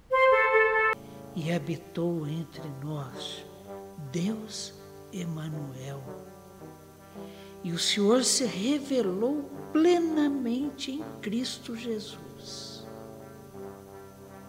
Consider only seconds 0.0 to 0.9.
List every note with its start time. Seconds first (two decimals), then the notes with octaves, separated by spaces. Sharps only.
0.11 C5
0.31 A4
0.52 A4
0.72 A4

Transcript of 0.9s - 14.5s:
e habitou entre nós, Deus Emanuel. E o Senhor se revelou plenamente em Cristo Jesus.